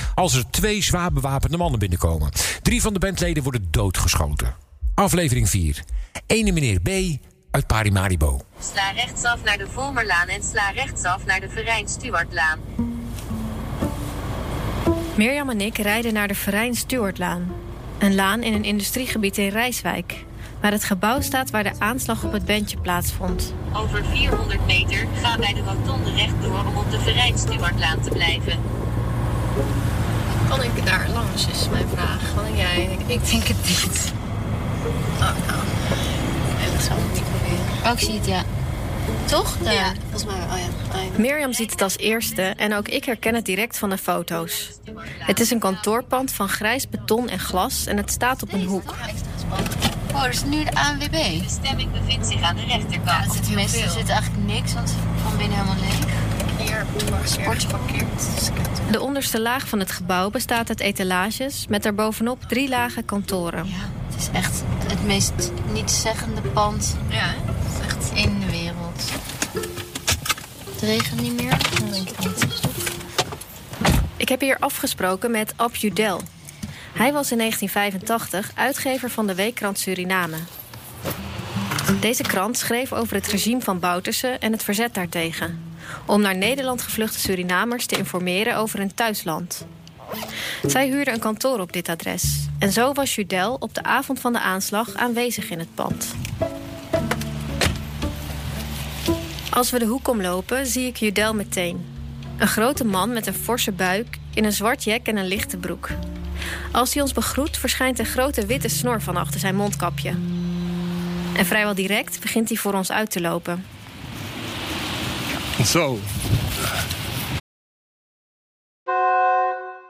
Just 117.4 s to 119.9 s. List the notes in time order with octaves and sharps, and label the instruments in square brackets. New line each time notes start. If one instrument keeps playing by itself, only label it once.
[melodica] F#4 C5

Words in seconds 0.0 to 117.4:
Als er twee zwaar bewapende mannen binnenkomen. Drie van de bandleden worden doodgeschoten. Aflevering 4. Ene meneer B uit Parimaribo. Sla rechtsaf naar de Volmerlaan en sla rechtsaf naar de Verijn Stuartlaan. Mirjam en ik rijden naar de Verijn Stuartlaan. Een laan in een industriegebied in Rijswijk. Waar het gebouw staat waar de aanslag op het bandje plaatsvond. Over 400 meter ga bij de rotonde rechtdoor om op de Verijn Stuartlaan te blijven. Kan ik daar langs, is mijn vraag. Kan jij? Ik denk het niet. Oh, nou. Dat zou ik niet proberen. Oh, ik zie het, ja. Toch? Ja, volgens mij. Oh ja. Oh, ja. Mirjam ziet het als eerste en ook ik herken het direct van de foto's. Het is een kantoorpand van grijs beton en glas en het staat op een hoek. Oh, er is nu de ANWB. De stemming bevindt zich aan de rechterkant. Ja, er zit, tenminste, er zit eigenlijk niks, want van binnen helemaal leeg. Hier, geparkeerd. De onderste laag van het gebouw bestaat uit etalages met daarbovenop drie lagen kantoren. Ja, het is echt het meest nietszeggende pand ja, het is echt in de wereld. Het regent niet meer? Dat denk ik niet. Ik heb hier afgesproken met Ab Judel. Hij was in 1985 uitgever van de weekkrant Suriname. Deze krant schreef over het regime van Bouterse en het verzet daartegen. Om naar Nederland gevluchte Surinamers te informeren over hun thuisland. Zij huurde een kantoor op dit adres. En zo was Judel op de avond van de aanslag aanwezig in het pand. Als we de hoek omlopen, zie ik Judel meteen. Een grote man met een forse buik, in een zwart jek en een lichte broek. Als hij ons begroet, verschijnt een grote witte snor van achter zijn mondkapje. En vrijwel direct begint hij voor ons uit te lopen. Zo.